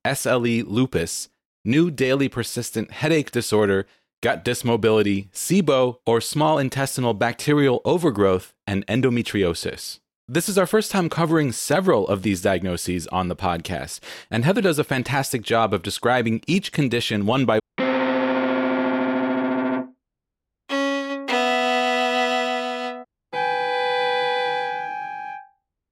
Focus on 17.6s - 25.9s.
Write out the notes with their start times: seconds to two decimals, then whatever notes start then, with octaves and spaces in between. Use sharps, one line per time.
17.80 B2 C4
20.69 C#4
21.28 B3 E5
23.34 B4 G5 G#5